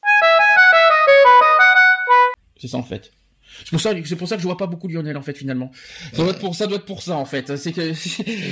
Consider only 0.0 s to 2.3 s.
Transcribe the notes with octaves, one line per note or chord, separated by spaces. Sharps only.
G#5
E5
G#5
F#5
E5
D#5
C#5
B4
D#5
F#5
F#5
B4